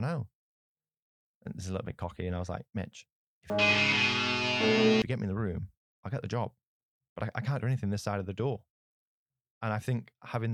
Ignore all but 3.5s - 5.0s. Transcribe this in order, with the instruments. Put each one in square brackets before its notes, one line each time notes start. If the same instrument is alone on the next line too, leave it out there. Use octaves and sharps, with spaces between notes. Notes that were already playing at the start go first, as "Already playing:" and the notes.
Already playing: [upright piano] G#2 G#3
[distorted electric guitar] D3
B2
C#3
B2
[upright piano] A2 A3
A2 A3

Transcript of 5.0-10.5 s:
you get me in the room, I'll get the job, but I, I can't do anything this side of the door." And I think having